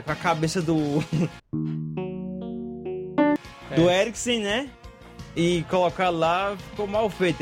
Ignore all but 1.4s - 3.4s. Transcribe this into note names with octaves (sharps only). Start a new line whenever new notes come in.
D#2
F#3
A#3
F#3
D4